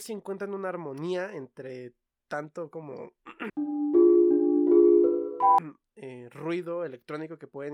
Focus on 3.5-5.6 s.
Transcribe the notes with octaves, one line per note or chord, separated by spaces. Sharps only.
D4
F4 G#4
D4
F4 G#4
B4
G5 B5